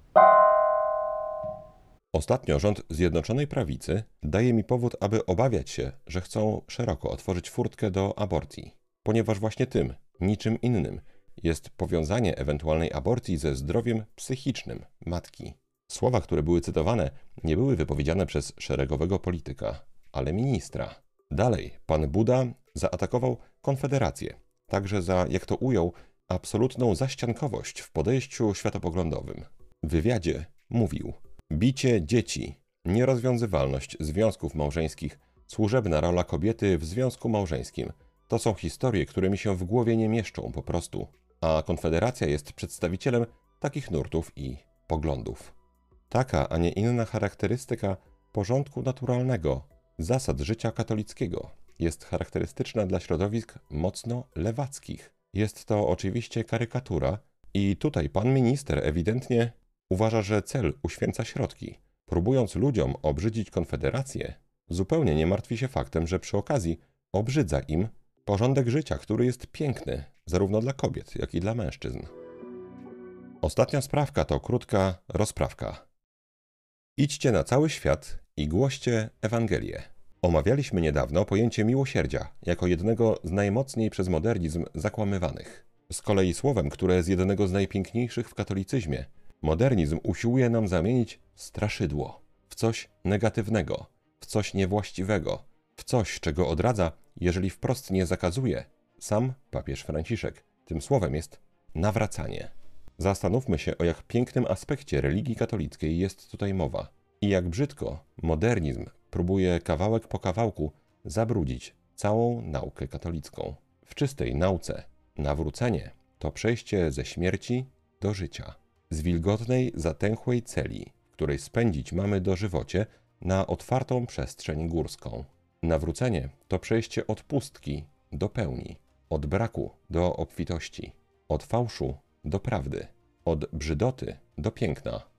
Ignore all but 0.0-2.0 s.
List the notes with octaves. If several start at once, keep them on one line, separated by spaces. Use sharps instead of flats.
D#5 E5 F#5 G5 C6